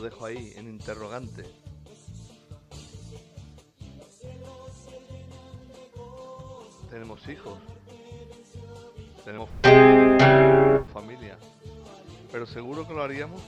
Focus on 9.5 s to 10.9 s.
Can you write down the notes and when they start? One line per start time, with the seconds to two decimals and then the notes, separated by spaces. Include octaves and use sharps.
9.64 C3 F3 G#3 C4
10.19 C#3 E3 G3